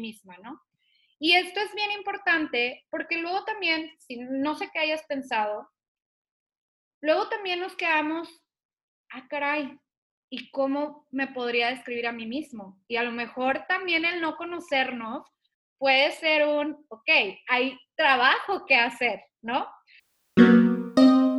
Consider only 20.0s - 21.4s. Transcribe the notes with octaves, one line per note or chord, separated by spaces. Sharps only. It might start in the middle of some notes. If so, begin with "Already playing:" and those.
F#3 A#3 B3
C4 D#5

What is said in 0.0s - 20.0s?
misma, ¿no? Y esto es bien importante porque luego también, si no sé qué hayas pensado, luego también nos quedamos, ah, caray, y cómo me podría describir a mí mismo. Y a lo mejor también el no conocernos puede ser un, ok, hay trabajo que hacer, ¿no?